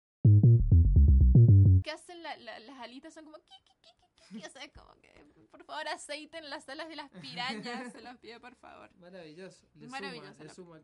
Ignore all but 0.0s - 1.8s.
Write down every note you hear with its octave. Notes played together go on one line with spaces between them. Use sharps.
G#2
A#2
D1
E2
F#1
C#2
C2
B1
A#2
G2
F#2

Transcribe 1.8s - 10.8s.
que hacen la- la- las alitas son como... ki, ki, ki, O sea, como que, por favor, aceiten las alas de las pirañas, se los pido, por favor. Maravilloso. Le Es suma, le suma